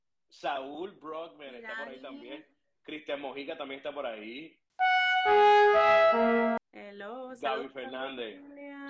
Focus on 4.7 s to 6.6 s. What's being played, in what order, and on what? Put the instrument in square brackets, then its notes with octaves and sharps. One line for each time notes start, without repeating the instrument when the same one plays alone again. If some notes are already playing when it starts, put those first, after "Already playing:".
[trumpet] F#5
G#4
E5
A#3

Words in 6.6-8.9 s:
Hello. Gaby Fernández. familia.